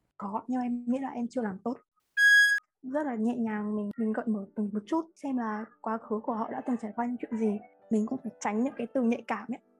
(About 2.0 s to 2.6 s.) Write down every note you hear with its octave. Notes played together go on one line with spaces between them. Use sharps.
G#6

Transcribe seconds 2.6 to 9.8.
Rất là nhẹ nhàng mình mình gợi mở từng một chút xem là quá khứ của họ đã từng trải qua những chuyện gì. Mình cũng phải tránh những cái từ nhạy cảm ấy.